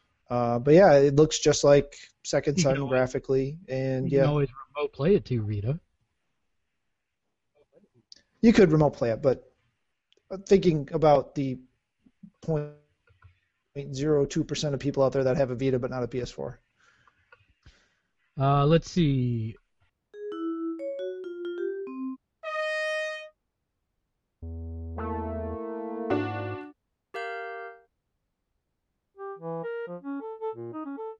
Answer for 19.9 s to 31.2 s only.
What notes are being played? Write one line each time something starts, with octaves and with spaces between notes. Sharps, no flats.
G#4
E4
C#5
F#4
F4
F4
G4
C4
D#5
E2
A3 A#3 E4
G#2 D4 F#4
G4 A#4 F5 G6
G4
E3
A#4
F3
C#4
A4
A4
A#2
D#4
C#4
A4